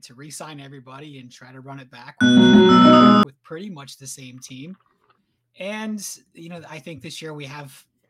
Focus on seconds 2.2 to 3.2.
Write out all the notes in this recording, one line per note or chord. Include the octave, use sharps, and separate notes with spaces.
B2 F#6
F#3
F#3
B2 E6
D#4
D#6
G#3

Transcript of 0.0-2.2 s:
to re-sign everybody and try to run it back